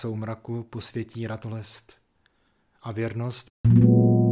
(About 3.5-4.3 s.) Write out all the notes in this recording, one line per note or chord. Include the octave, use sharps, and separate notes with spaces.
A#2
F#3
B3
G#3